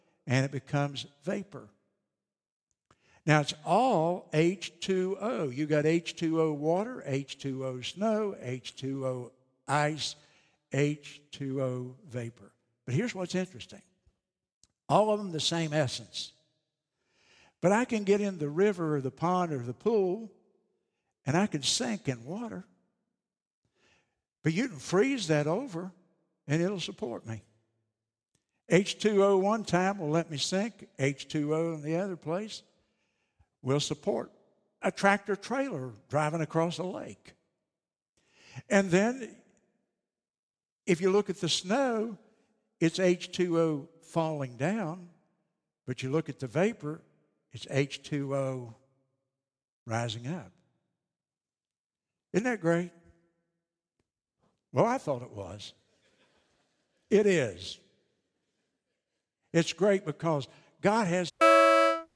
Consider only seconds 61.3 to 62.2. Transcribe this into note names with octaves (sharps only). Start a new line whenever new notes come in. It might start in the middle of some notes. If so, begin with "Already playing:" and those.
E4 C#5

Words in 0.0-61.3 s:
and it becomes vapor. Now it's all H2O. You got H2O water, H2O snow, H2O ice, H2O vapor. But here's what's interesting all of them the same essence. But I can get in the river or the pond or the pool and I can sink in water. But you can freeze that over and it'll support me. H2O one time will let me sink, H2O in the other place will support a tractor trailer driving across a lake. And then if you look at the snow, it's H2O falling down, but you look at the vapor, it's H2O rising up. Isn't that great? Well, I thought it was. It is. It's great because God has